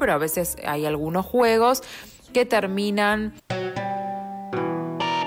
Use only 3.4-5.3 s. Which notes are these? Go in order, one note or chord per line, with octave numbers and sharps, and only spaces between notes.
F#3
G3
B2 E3
D4 A#4 D5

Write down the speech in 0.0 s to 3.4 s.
pero a veces hay algunos juegos que terminan